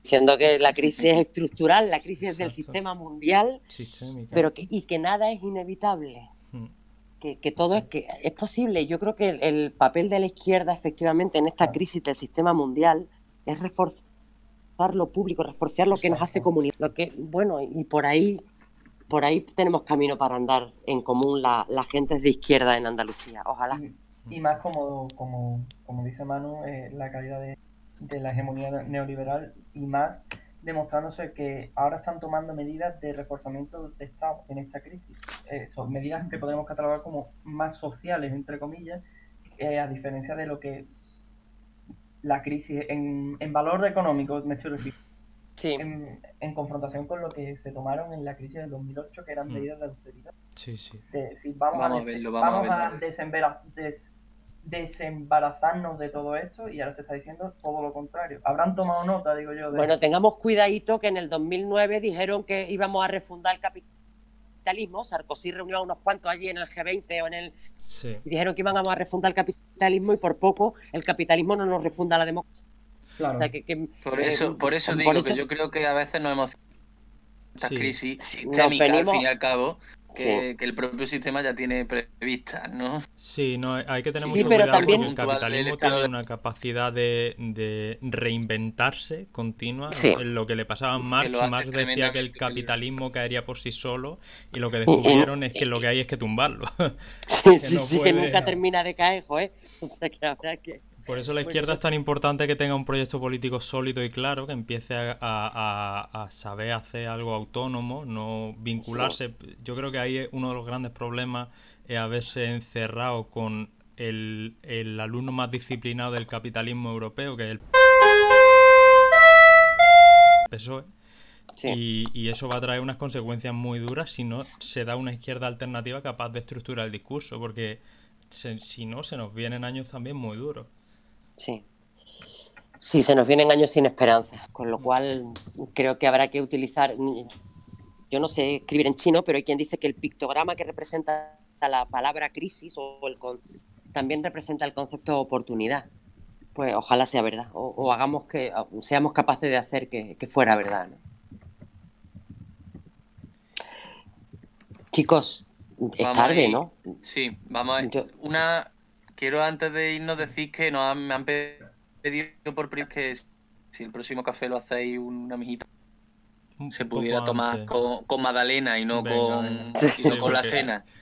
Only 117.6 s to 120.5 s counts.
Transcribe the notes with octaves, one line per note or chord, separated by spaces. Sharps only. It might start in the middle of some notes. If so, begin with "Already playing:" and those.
C5
G#4
C5
E5
F5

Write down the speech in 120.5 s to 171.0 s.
PSOE. Sí. Y, y eso va a traer unas consecuencias muy duras si no se da una izquierda alternativa capaz de estructurar el discurso, porque se- si no, se nos vienen años también muy duros. Sí. Sí, se nos vienen años sin esperanza, con lo cual creo que habrá que utilizar, yo no sé escribir en chino, pero hay quien dice que el pictograma que representa la palabra crisis o el con- también representa el concepto de oportunidad. Pues ojalá sea verdad, o, o hagamos que o seamos capaces de hacer que, que fuera verdad. ¿no? Chicos, es Vamos tarde. ¿no? Sí, vamos a Yo- una quiero antes de irnos decir que nos han, me han pedido por primera que si el próximo café lo hacéis una mijita Un se pudiera tomar con, con magdalena y no Venga, con, venga. y no Sí, con la cena.